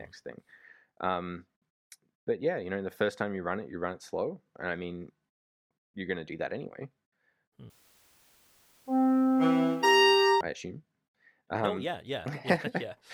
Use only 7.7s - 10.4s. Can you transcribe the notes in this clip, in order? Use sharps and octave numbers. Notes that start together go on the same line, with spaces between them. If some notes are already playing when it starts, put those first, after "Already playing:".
C4
E3
G4 A#5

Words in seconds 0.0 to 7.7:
next thing. Um, but yeah, you know, the first time you run it, you run it slow, and I mean, you're going to do that anyway. Mm.